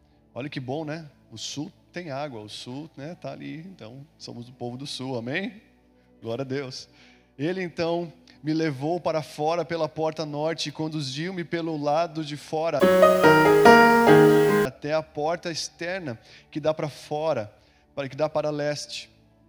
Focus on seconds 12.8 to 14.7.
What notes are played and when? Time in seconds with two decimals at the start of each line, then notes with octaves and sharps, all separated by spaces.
12.81 F#3 C#5
13.02 D#5
13.23 D#3 A#4
13.45 G#4
13.65 A#3 A#4
14.07 D#3 G#4
14.49 G#3